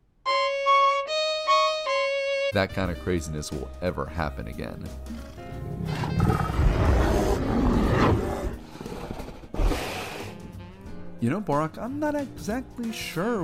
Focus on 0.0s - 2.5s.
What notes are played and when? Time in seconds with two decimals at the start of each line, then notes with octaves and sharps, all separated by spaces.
0.26 C#5 C6
0.67 C#6
1.07 D#5
1.47 D#5 C#6
1.86 C#5 C6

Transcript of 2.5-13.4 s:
that kind of craziness will ever happen again. You know, Borak, I'm not exactly sure